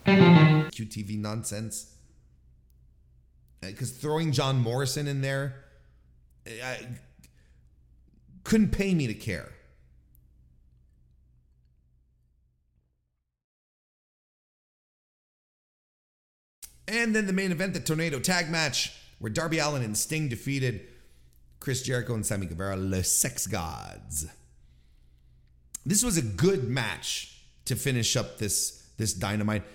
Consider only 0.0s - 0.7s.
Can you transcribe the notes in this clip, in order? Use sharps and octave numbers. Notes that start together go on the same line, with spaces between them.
G3
F3
D#3